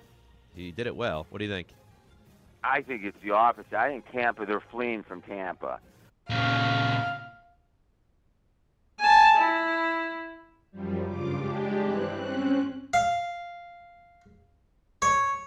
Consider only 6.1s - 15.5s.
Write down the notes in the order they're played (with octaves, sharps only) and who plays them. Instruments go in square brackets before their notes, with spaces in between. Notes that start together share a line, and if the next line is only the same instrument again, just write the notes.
[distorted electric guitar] A#2 C#3 [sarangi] F5
[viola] G#5 A5
E4
[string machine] F#2 F3 G3
G2 C#3 F4 D6
G#3 D4 G4
G2 E3 C4 F#6
C4 C#4 F#6
[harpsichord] F5
C#5